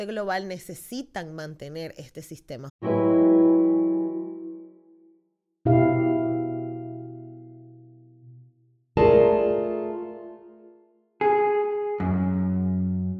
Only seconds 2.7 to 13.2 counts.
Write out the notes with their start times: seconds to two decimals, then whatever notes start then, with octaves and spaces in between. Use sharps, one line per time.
2.82 E3 F#3 G#3 E4 G4 B4
5.65 B2 E4 G4 F5
8.97 A3 F4 G#4 A#4 D5 A5
11.21 G#4
12.00 F#2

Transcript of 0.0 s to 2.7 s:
global necesitan mantener este sistema